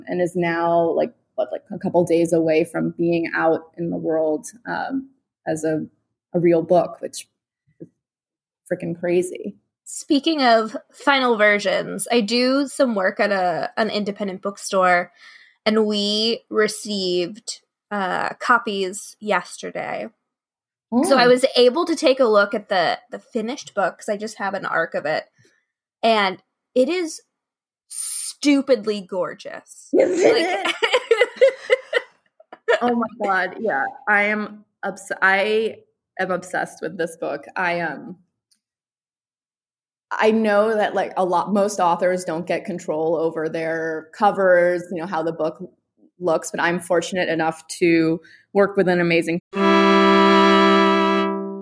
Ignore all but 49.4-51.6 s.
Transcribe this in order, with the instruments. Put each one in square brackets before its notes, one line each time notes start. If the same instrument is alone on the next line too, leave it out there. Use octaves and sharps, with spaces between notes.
[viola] G3 E4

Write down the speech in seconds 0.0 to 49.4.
and is now like what like a couple days away from being out in the world um, as a, a real book, which is freaking crazy. Speaking of final versions, I do some work at a an independent bookstore, and we received uh, copies yesterday. So I was able to take a look at the the finished book because I just have an arc of it, and it is stupidly gorgeous. like, oh my god, yeah. I am obs- I am obsessed with this book. I um I know that like a lot most authors don't get control over their covers, you know, how the book looks, but I'm fortunate enough to work with an amazing